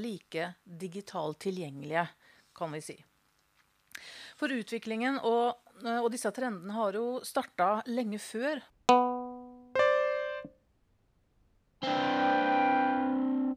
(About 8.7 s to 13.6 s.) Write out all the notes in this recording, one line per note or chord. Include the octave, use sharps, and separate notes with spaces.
B3
C5 D5
C4 D4 B4 F5 G5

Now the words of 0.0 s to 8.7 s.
like digitalt tilgjengelige, kan vi si. For utviklingen og og disse trendene har jo starta lenge før